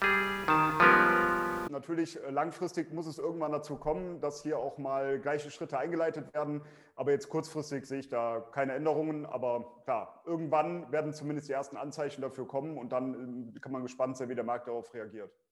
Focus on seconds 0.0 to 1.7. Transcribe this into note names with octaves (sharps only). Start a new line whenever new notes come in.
G3 G#4
D#3 A5
F3 G3 G#3 B3 C#4 A#4